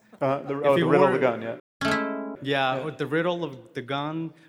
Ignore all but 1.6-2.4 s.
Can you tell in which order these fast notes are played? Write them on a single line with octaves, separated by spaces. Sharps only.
C#4 A3 G#3 E4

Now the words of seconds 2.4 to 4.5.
Yeah, with the riddle of the gun,